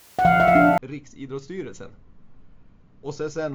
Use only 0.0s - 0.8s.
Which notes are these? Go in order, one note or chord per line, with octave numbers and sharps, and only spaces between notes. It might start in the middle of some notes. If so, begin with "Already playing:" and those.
F#5
F3 F5
E5
F5
D4